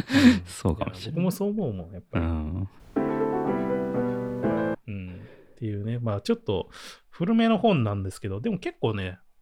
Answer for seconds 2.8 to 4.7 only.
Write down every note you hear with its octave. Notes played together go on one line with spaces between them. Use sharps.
D3 A3 C4 E4 G4
A4
A4
F#4
C3 G3 B3 E4 G4
B4
B2 G3 B3
A2 E3 A3 C5
D5
C5